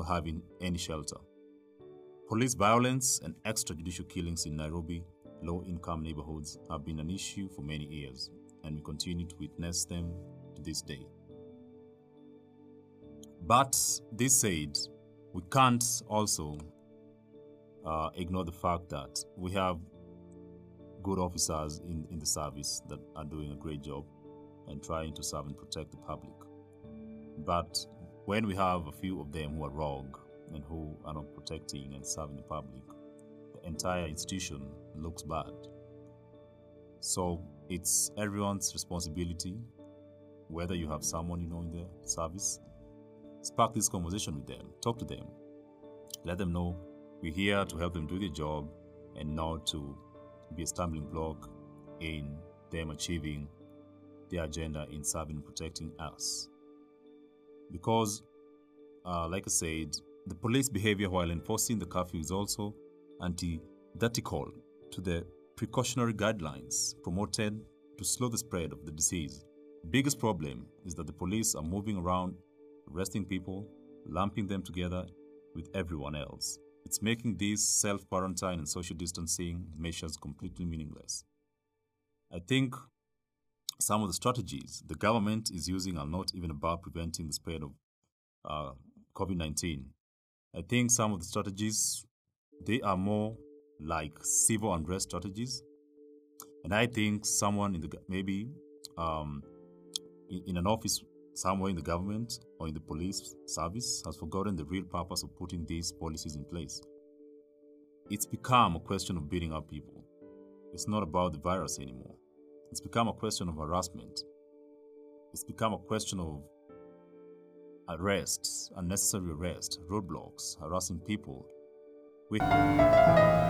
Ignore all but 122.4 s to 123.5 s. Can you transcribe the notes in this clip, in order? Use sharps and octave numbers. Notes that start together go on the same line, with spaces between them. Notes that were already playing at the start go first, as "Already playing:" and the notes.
Already playing: A1 G2 D3 F5 F#5
G2 D3 F5
A#1 E5
E5
F5
A2 E3
D#5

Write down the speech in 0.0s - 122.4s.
having any shelter. Police violence and extrajudicial killings in Nairobi low income neighborhoods have been an issue for many years, and we continue to witness them to this day. But this said, we can't also uh, ignore the fact that we have good officers in, in the service that are doing a great job and trying to serve and protect the public. But when we have a few of them who are rogue, and who are not protecting and serving the public, the entire institution looks bad. So it's everyone's responsibility, whether you have someone you know in the service, spark this conversation with them, talk to them, let them know we're here to help them do their job and not to be a stumbling block in them achieving their agenda in serving and protecting us. Because, uh, like I said, the police behavior while enforcing the curfew is also antithetical to the precautionary guidelines promoted to slow the spread of the disease. The biggest problem is that the police are moving around, arresting people, lumping them together with everyone else. It's making these self quarantine and social distancing measures completely meaningless. I think some of the strategies the government is using are not even about preventing the spread of uh, COVID 19 I think some of the strategies they are more like civil unrest strategies, and I think someone in the maybe um, in, in an office somewhere in the government or in the police service has forgotten the real purpose of putting these policies in place. It's become a question of beating up people. It's not about the virus anymore. It's become a question of harassment. It's become a question of arrests, unnecessary arrests, roadblocks, harassing people. We